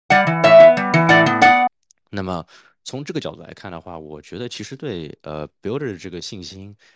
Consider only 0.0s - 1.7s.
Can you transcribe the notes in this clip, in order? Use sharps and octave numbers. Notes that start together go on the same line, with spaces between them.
G3 D5 F#5
E3
A2 C#5 E5
B3
G3
E3
A2 D5 F#5
B3
B3 D5 F#5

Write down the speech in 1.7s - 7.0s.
那么 从这个角度来看的话，我觉得其实对呃 Builder 的这个信心